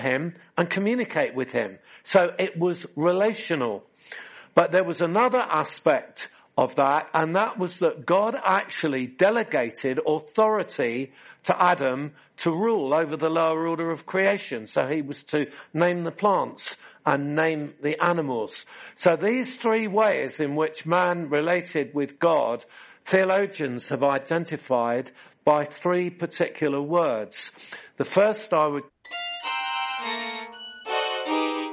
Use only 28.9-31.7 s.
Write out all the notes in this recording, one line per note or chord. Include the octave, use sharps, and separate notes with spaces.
F5 B6
G5 A#5 C6 E6 F#6
A3 A#3 A#6 C#7
F#6
F#4 A4 C5 D5 D#5 F#6
D#4 G4 G#4 B4 D6 E6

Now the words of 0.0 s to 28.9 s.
him and communicate with him. So it was relational. But there was another aspect of that, and that was that God actually delegated authority to Adam to rule over the lower order of creation. So he was to name the plants and name the animals. So these three ways in which man related with God, theologians have identified by three particular words. The first I would